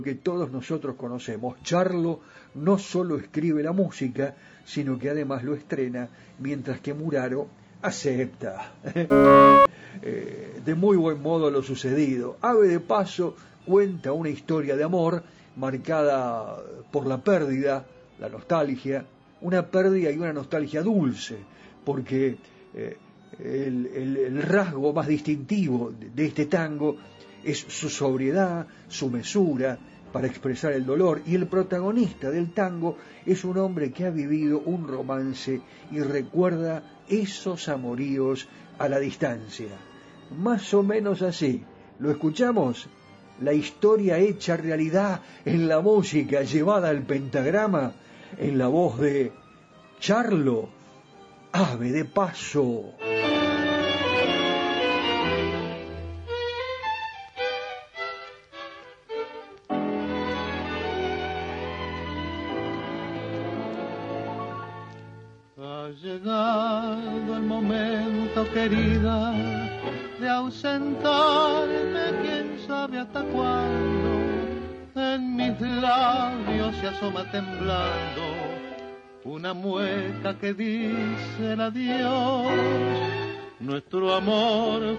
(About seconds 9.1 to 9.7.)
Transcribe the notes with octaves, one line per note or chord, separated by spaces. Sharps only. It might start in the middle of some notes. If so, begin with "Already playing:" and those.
Already playing: C#3 G#3 C#4
C#5